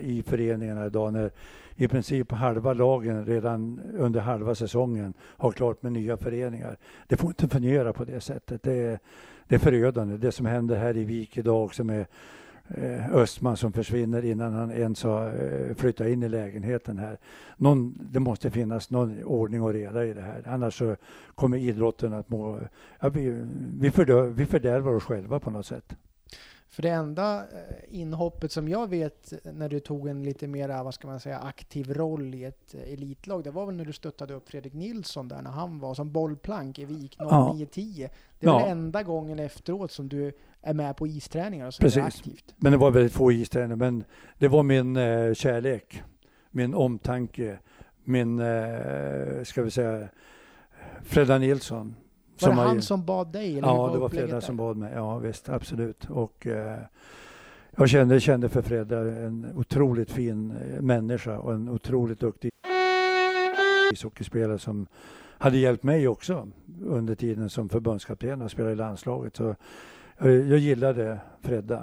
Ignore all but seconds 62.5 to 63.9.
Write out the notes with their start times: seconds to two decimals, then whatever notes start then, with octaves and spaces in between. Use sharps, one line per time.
62.67 F#4
63.55 G4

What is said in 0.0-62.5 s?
i föreningarna idag när i princip halva lagen redan under halva säsongen har klart med nya föreningar. Det får inte fungera på det sättet. Det, det är förödande. Det som händer här i Vik idag också med Östman som försvinner innan han ens har eh, flyttat in i lägenheten här. Någon, det måste finnas någon ordning och reda i det här. Annars så kommer idrotten att må... Ja, vi, vi, fördör, vi fördärvar oss själva på något sätt. För det enda eh, inhoppet som jag vet när du tog en lite mer, vad ska man säga, aktiv roll i ett elitlag, det var väl när du stöttade upp Fredrik Nilsson där när han var som bollplank i Vik 0910. Det är ja. enda gången efteråt som du är med på isträningar och så Precis. aktivt. Men det var väldigt få isträningar. Men det var min eh, kärlek, min omtanke, min, eh, ska vi säga, Fredda Nilsson. Var det han som bad dig? Eller ja, det var Fredda som bad mig. Ja, visst, absolut. Och, eh, jag kände, kände för Fredda en otroligt fin eh, människa och en otroligt duktig